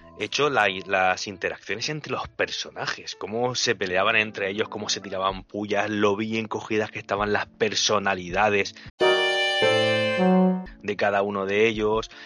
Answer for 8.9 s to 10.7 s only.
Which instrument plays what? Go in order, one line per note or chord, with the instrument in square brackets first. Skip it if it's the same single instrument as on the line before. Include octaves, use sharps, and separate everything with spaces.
[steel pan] F#4 A#4 D#5 [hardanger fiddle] D5 G5
[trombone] A2 [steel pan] A4 [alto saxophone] C5
[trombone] F#3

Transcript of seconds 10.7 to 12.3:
de cada uno de ellos,